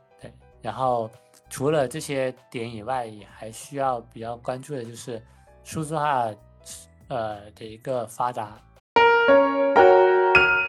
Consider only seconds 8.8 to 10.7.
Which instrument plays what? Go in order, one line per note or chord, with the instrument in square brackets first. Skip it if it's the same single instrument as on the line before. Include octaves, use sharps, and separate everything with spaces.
[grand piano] A#4
[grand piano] C#4 [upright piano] C#5
[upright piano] F#4 A#4 [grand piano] C#5 G5 A#5
[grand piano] F6 D#7